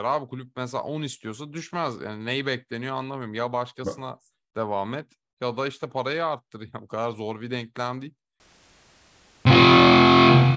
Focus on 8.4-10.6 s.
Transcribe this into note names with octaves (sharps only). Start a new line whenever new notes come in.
C3 F4